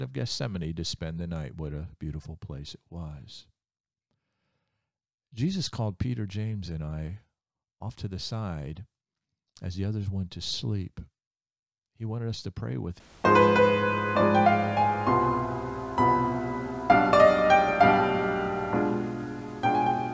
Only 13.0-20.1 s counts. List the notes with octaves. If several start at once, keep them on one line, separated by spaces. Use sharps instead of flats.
G#2 F3 G#3 C5
B4
B4
G#2 F3 G#3 D5
G5
F5
G#5
C2 B2 B3 F4 C6
C2 B2 B3 F4 B5
B1 B2 G3 D4 F5
D5
D#5
G5
B1 B2 G3 D4 F5
B2 G#3 D4 F4
B2 G#3 D4 F4 G5
G#5
G5